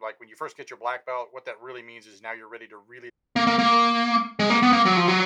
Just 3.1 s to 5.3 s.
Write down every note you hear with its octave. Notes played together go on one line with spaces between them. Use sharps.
A#3
A#3
A#3
G#3
A#3
B3
A#3
F#3
F3
F#3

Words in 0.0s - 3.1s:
like when you first get your black belt, what that really means is now you're ready to really